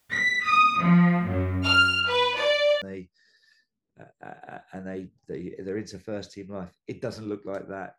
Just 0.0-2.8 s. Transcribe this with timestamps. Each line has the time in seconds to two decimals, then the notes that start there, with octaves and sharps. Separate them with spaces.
0.13 B6
0.44 D#6
0.78 F3
1.25 F#2
1.64 F6
2.09 B4
2.38 D5